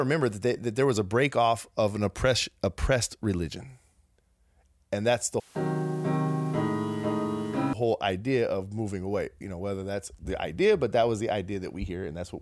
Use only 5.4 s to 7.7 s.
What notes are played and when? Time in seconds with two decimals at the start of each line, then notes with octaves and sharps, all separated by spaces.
5.55 C3 D#3 F#3
6.04 C3 D#3 F#3
6.54 A2 G#3 D#4
7.03 A2 G#3 D#4
7.53 C#3 G#3 C4 E4